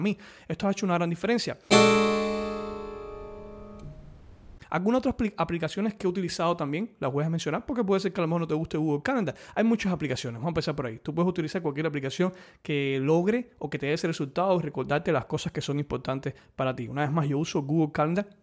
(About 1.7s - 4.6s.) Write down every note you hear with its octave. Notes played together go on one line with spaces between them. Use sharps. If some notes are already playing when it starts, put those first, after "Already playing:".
G#3 D4 F#4 A4